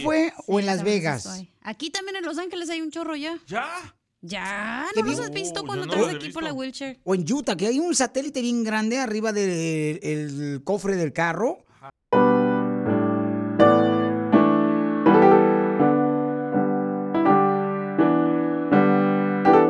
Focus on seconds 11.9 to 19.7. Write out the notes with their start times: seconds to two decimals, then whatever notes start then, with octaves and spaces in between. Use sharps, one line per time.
12.13 B2 G3 B3 D4 B4
12.86 A2 G3 D4
13.59 A2 E3 B3 D5
14.32 E3 A3 D4
15.06 E3 G3 B3 B4
15.14 A4
15.22 G4
15.31 A4
15.79 D3 B3 D4
16.52 D3 G3 B3
17.14 E4
17.25 D3 G3 D4 G4
17.98 E3 B3 D4
18.71 D3 G3 B3
19.45 E3 B3 D4 G4
19.53 A4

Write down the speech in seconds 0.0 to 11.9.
fue o en Las San Vegas? Francisco. Aquí también en Los Ángeles hay un chorro ya. ¿Ya? Ya, ¿Qué ¿no los has visto Oh, cuando no he aquí por la wheelchair? O en Utah, que hay un satélite bien grande arriba del el cofre del carro